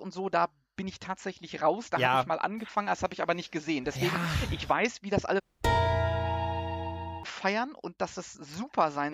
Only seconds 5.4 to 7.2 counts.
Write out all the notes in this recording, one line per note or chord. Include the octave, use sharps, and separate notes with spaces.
F2 A#2 E4 A#4 G#5 A#5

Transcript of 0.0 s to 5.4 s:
und so, da bin ich tatsächlich raus. Da Ja. habe ich mal angefangen, das habe ich aber nicht gesehen. Deswegen, Ja. ich weiß, wie das alle